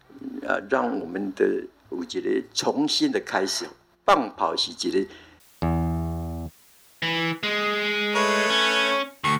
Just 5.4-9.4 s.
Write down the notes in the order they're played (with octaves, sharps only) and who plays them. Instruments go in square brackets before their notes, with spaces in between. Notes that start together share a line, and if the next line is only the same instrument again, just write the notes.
[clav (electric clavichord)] E2
[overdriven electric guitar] E3
G#3
[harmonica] A3 B4 C#5
[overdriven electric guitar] C#4
[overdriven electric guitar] D2 [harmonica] C#6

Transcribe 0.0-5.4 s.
呃，让我们的我觉得重新的开始，放炮是觉得